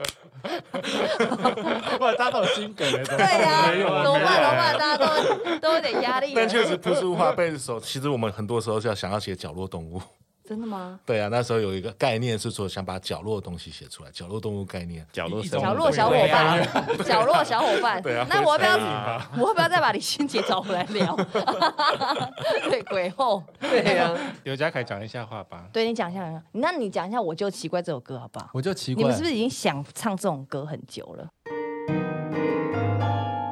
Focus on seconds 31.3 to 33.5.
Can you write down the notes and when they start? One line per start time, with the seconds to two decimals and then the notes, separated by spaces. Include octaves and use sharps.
31.46 D4 A#4
31.88 D#3 F#3 B3 D#4
32.32 G#3 C4 D4 A#4 B4
32.48 G#3 C#4
32.71 G#2 B3 C5 F5 F6
33.00 D5 F5 G#5 A5